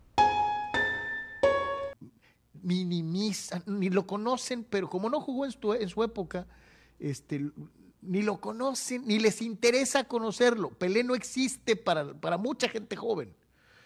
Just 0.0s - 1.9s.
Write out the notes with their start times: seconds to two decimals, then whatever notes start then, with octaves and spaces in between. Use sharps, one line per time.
0.18 G#5
0.74 A6
1.43 C#5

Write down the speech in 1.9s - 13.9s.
minimizan, ni lo conocen, pero como no jugó en su, en su época, este, ni lo conocen, ni les interesa conocerlo. Pelé no existe para, para mucha gente joven.